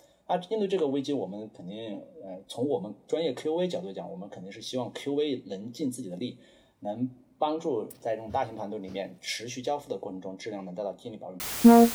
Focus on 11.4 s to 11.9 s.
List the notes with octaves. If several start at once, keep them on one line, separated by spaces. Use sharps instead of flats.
A#3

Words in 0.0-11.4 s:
啊，应对这个危机，我们肯定呃，从我们专业 QA 角度讲，我们肯定是希望 QA 能尽自己的力，能帮助在这种大型团队里面持续交付的过程中，质量能得到尽力保证。